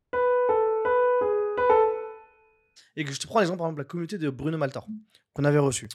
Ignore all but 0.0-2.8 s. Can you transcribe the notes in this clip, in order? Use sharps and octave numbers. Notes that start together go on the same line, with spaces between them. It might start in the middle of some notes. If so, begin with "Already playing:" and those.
B4
A4
B4
G#4
B4
A4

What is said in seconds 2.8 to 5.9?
et que je te prends l'exemple, par exemple, la communauté de Bruno Maltor, qu'on avait reçu.